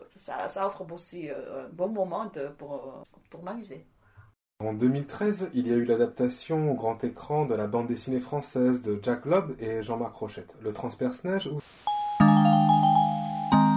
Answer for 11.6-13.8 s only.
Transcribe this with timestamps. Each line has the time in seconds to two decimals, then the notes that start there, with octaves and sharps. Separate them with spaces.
11.87 G#5
12.20 D#3 G#3 D4 F5
12.28 G#5
12.37 G5
12.45 F5
12.53 G5
12.69 G#5
12.83 G5
12.95 G#5
13.52 D#3 G#3 C4 A#5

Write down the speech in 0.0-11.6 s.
ça, ça, offre aussi euh, un bon moment pour, pour m'amuser. En 2013, il y a eu l'adaptation au grand écran de la bande dessinée française de Jack Lobb et Jean-Marc Rochette, Le Transperce-Neige ou